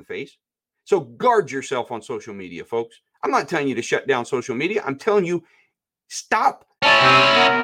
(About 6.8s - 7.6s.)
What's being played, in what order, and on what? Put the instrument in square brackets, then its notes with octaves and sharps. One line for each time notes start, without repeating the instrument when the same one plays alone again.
[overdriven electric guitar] C#4 E4 [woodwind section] C#5 D5 A5
[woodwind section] C3 C4
B3 A#4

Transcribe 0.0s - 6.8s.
face. So guard yourself on social media, folks. I'm not telling you to shut down social media. I'm telling you stop